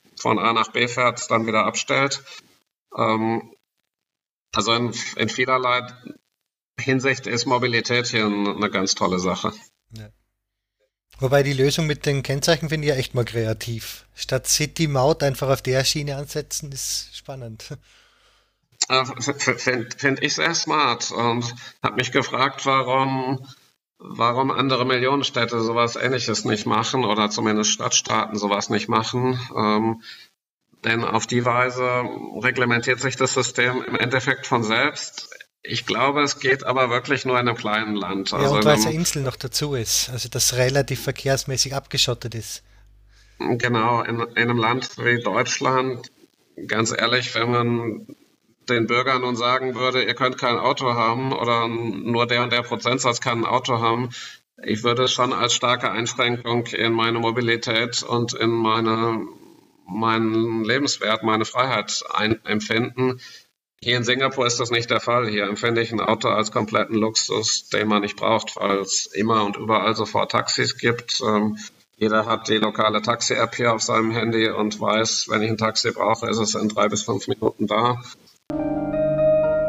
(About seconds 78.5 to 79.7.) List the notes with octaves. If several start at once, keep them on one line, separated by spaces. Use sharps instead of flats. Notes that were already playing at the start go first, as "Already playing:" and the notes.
Already playing: D3 G3 C4 D#4 D5 F5
G5
F5
D#5
D#5
A#4